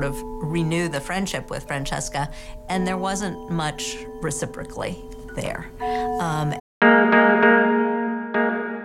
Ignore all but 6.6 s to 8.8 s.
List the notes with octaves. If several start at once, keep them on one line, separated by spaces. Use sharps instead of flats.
G#3 A#3
G#3 A#3
G#3 A#3
G#3 A#3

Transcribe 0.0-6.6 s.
of renew the friendship with Francesca, and there wasn't much reciprocally there. Um,